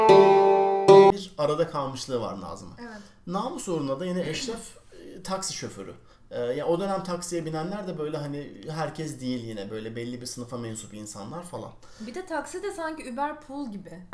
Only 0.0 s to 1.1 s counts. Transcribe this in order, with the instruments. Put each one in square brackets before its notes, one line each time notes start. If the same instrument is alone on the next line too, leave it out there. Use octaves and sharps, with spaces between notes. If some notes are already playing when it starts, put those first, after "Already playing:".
Already playing: [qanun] A3
G3
G3